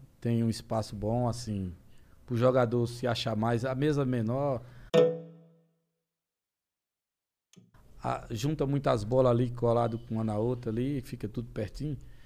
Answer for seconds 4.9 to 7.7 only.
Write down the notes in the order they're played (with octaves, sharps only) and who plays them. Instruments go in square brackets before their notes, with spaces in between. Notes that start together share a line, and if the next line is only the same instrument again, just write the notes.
[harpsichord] D3 E3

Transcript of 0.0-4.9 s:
tem um espaço bom, assim, pro jogador se achar mais. A mesa menor,